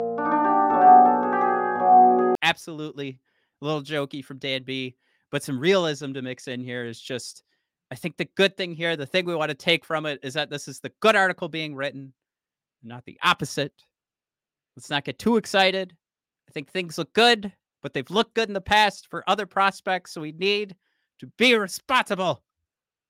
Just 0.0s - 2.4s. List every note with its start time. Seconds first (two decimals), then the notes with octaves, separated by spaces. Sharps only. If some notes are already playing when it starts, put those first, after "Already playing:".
Already playing: A#2 F3
0.18 D4
0.25 D#4
0.31 D4
0.44 G4
0.70 B2 F#3 A4
0.81 G4
0.87 G#4
1.05 A4
1.23 G#4
1.32 G4
1.41 G#4
1.75 B2 F#3
2.19 G#4